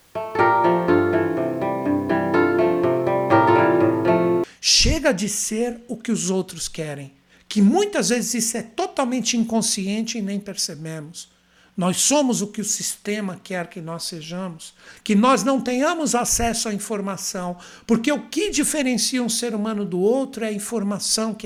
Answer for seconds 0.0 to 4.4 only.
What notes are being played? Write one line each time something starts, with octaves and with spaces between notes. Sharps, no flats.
A3
A#2 G4 A4 A#4
F3 A3
G2 F4 A4
E3 A3
C3
G3
G2
E3 G3
G2 F4 A4
F3 A3
C3
G3
A2 G4 A#4
F4 A4
E3 G3
A2
F3 A3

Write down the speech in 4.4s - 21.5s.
Chega de ser o que os outros querem, que muitas vezes isso é totalmente inconsciente e nem percebemos. Nós somos o que o sistema quer que nós sejamos, que nós não tenhamos acesso à informação, porque o que diferencia um ser humano do outro é a informação que